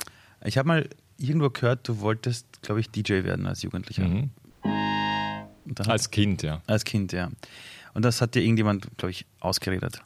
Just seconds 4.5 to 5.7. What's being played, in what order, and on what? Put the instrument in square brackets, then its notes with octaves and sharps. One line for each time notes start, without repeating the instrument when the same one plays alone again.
[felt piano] G#1 [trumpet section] C5 G#5 A#5